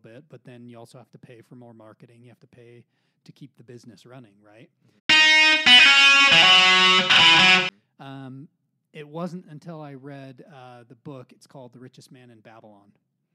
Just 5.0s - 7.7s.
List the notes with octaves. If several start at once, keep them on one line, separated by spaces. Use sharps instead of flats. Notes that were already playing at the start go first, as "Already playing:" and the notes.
D#4
B3
D#4
C#4
E3
F#3
E3
F#3